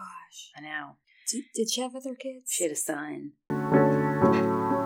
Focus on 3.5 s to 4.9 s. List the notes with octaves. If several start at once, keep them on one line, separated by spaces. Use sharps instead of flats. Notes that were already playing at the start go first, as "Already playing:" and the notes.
Already playing: D3 A3 C#4 F#4 A4
D3 A3 C#4 F#4 A4
A2 F#3 A3 C#4
C#4